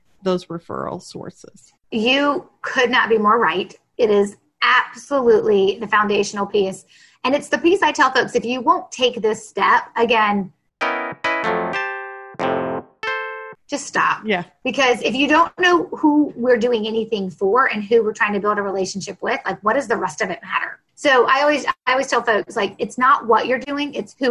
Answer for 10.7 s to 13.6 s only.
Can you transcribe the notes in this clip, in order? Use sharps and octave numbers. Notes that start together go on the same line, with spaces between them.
B3 C#4 E4 A#4 D#5 G5
C#4 E4 B4 D#5
F2 F3 F#3 A3
G4 C5 A5
F2 A2 C3
A4 C5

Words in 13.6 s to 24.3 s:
just stop. Yeah. Because if you don't know who we're doing anything for and who we're trying to build a relationship with, like what does the rest of it matter? So I always I always tell folks like it's not what you're doing, it's who